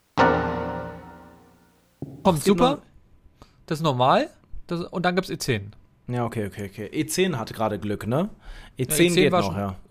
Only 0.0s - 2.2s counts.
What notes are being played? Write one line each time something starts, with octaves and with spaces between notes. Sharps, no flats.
A#1 E2 C4 A#4 D5 F#5